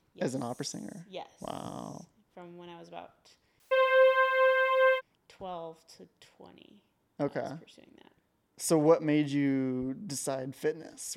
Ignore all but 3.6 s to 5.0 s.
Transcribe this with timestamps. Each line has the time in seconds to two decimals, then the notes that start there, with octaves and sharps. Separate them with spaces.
3.71 C5